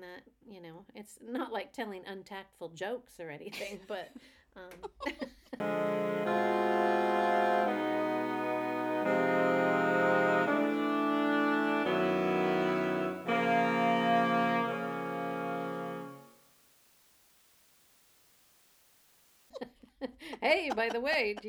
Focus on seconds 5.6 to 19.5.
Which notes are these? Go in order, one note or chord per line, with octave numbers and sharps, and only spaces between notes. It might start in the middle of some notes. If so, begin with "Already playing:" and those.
Already playing: D3 F3 G#3
B2 G#3 C4 F4
B2 G#3 B3 D#4
C3 F3 G#3 C4 D#4
E3 A3 D4
F#2 D#3 F#3 B3 E4
C#3 F3 A#3
C#3 F3 A#3 C#4